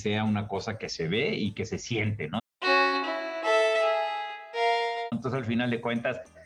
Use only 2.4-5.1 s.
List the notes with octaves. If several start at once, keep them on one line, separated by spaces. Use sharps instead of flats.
C#4 F#4
E4
A4 E5
G#4
A#4 F5